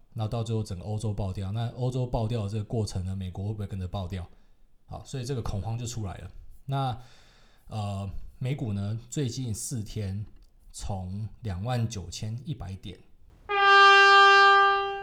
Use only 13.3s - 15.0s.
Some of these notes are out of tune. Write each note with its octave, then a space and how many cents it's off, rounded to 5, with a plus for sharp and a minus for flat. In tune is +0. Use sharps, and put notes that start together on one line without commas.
G4 +20